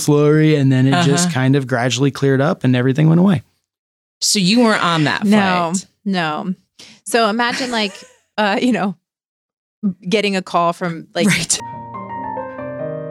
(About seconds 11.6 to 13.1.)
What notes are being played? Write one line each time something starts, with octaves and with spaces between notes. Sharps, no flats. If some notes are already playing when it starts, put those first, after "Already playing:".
Already playing: A#2 C4 A#5
A#2
G3 C6
A#5
C4
A5
C4 C5
C3 D5
D#3 D#5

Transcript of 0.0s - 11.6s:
slurry. And then it just Uh-huh. kind of gradually cleared up and everything went away. so you weren't on that No, flight. no. So imagine like, uh, you know, getting a call from like, Right.